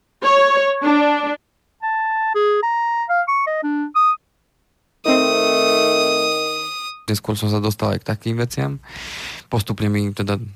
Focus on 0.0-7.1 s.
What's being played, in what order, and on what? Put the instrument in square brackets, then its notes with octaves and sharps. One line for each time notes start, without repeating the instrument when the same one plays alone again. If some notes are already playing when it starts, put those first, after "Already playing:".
[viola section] C#5
D4
[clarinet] A5
G#4
A#5
F5
C#6
D#5
D4
D#6
[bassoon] D#3 [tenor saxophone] A3 [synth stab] C4 D#4 [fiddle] D#6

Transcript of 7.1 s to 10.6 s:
neskôr som sa dostal aj k takým veciam. Postupne mi teda